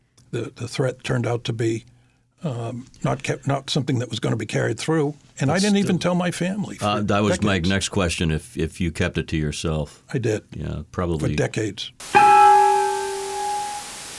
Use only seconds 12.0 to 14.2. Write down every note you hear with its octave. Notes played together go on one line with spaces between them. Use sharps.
G4 G#5 A5 E6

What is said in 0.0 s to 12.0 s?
the, the threat turned out to be um, not kept, not something that was going to be carried through. And I didn't even tell my family. Uh, that was my next question. If if you kept it to yourself, I did yeah, probably for decades.